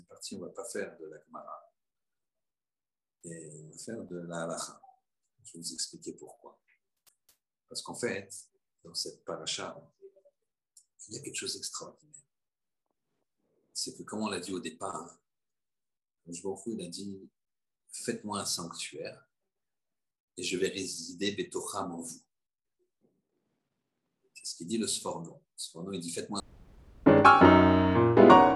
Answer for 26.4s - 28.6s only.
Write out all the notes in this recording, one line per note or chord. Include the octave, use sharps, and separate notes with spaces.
G2 D#3 G#3 C#4 D4
G5 G#5 C#6 D6 E6 F6
F#2 F#3 D#4
A#2
G3 G#3 B3 E4 F4
G#1 C#4 F#5 A#5 C#6 D6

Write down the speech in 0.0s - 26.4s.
partie, on ne va pas faire de la Gemara. Et on va faire de la halacha. Je vais vous expliquer pourquoi. Parce qu'en fait, dans cette paracha, il y a quelque chose d'extraordinaire. C'est que, comme on l'a dit au départ, je il a dit Faites-moi un sanctuaire et je vais résider Betocham en vous. C'est ce qu'il dit le Sforno. Le Sforno, il dit Faites-moi